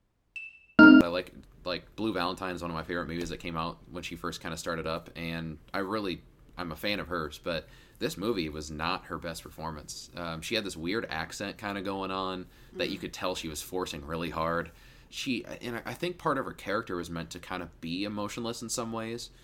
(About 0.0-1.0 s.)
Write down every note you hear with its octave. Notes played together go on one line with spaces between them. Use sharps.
E7
A3 C4 D#4 F6